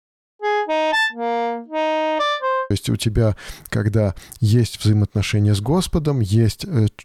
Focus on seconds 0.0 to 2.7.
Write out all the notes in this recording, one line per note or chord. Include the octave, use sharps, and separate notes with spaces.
G#4
D#4
A5
A#3
D#4
D5
C5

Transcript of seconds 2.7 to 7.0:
есть у тебя, когда есть взаимоотношения с Господом, есть э,